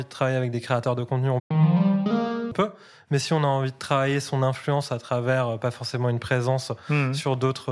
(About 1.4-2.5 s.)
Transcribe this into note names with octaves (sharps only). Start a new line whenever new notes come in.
D#3
F3
G3
G#3
A#3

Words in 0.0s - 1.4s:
de travailler avec des créateurs de contenu, on